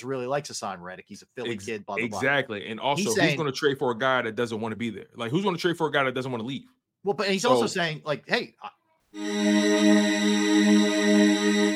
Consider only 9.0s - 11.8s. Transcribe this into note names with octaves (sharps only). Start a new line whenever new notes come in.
G#3 D#4 A#6 B6